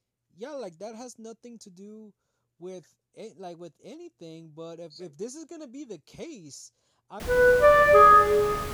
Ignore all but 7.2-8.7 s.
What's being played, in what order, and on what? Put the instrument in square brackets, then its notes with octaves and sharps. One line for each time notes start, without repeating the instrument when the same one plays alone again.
[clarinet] B4
D5
G#4